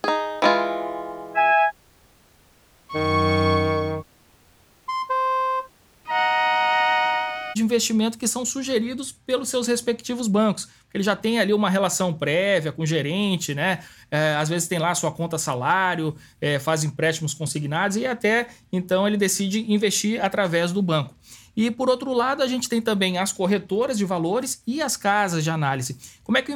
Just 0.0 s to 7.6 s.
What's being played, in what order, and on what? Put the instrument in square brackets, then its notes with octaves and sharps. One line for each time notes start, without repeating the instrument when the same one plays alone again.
[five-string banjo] D#4 G#4
E3 G#3 F4
[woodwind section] E5 G#5
[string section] F#2 C#6 [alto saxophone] D#3
[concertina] C6
C5
[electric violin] D#5 F#5 [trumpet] A#5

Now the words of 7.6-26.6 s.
de investimento que são sugeridos pelos seus respectivos bancos. Ele já tem ali uma relação prévia com o gerente, né? É, às vezes tem lá sua conta salário, é, faz empréstimos consignados e até então ele decide investir através do banco. E por outro lado, a gente tem também as corretoras de valores e as casas de análise. Como é que o